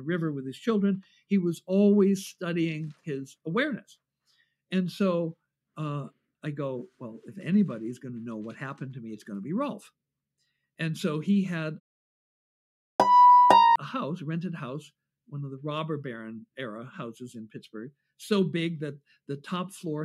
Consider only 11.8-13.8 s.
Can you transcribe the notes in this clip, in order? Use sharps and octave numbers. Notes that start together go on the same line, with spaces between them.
B5
A#5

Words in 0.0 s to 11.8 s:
river with his children. He was always studying his awareness. And so uh, I go, well, if anybody is going to know what happened to me, it's going to be Rolf. And so he had